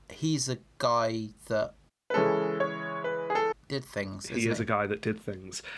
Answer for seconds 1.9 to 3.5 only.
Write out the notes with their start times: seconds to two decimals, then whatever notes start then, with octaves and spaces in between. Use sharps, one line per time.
2.10 B4
2.14 C#3 E3 G#3 C#4 A4
2.60 C#5
3.04 B4
3.30 G#4
3.35 A4